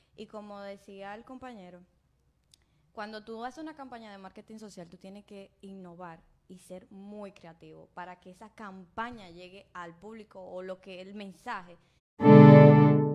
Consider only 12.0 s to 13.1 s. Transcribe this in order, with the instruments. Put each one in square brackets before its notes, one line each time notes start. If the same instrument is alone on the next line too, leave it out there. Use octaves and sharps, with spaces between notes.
[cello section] B2 D3 G#3 D4 A4